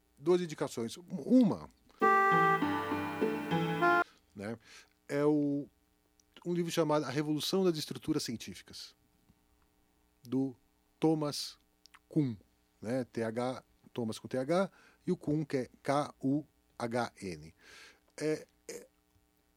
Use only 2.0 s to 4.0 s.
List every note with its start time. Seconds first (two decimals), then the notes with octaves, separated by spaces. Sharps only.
2.01 A3 G4
2.31 E3
2.62 G2
2.91 G2
3.21 A3
3.51 E3
3.81 F4